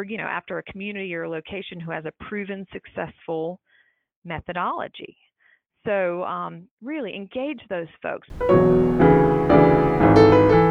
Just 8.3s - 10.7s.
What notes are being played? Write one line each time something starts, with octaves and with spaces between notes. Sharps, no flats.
B4
E1 E2 B2 F#3 C#5
D2 C#3 E3
D2 C#3 E3 D5
G#1 G#2 E3
A4
B4
E3 A4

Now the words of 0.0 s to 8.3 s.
you know, after a community or a location who has a proven successful methodology. So, um, really engage those folks.